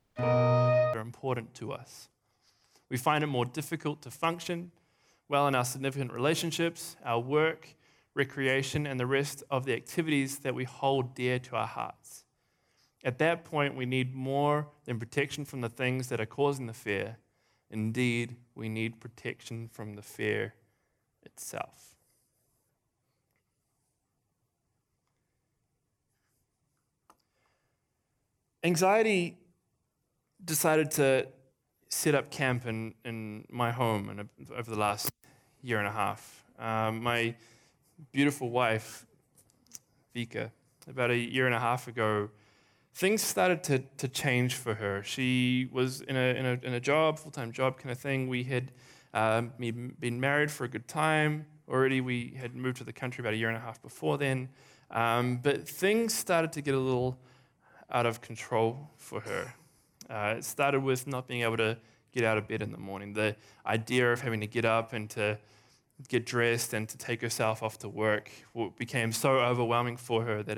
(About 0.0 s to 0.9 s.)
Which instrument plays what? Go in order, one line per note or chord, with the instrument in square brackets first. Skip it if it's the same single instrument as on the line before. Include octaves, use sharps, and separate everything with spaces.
[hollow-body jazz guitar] B2 A#4 [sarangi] D#5